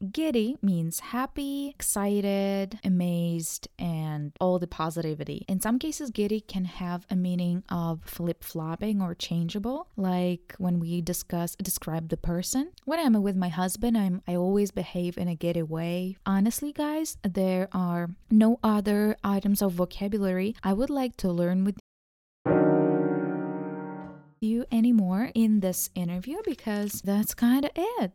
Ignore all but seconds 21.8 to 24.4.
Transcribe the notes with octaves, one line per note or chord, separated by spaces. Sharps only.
D3 D#3 F#3 C#4 D#4 A#4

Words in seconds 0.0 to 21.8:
Giddy means happy, excited, amazed, and all the positivity. In some cases, giddy can have a meaning of flip flopping or changeable, like when we discuss describe the person. When I'm with my husband, I'm I always behave in a giddy way. Honestly, guys, there are no other items of vocabulary I would like to learn with